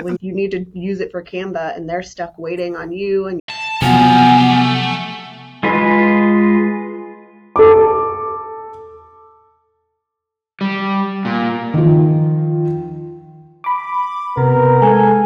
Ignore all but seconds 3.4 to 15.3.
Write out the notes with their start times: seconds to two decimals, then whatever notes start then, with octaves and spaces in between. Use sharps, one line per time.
3.49 A5
3.82 C3 F3 F#3 B3 G4 F5 G#5
4.50 A3
5.63 G#3 F4 B4
7.56 A4 D6
10.61 G3
11.25 A#2
11.74 D#3 F3
13.64 B5 D6
14.37 C3 B3 A#4
14.82 G#3 A4 G#5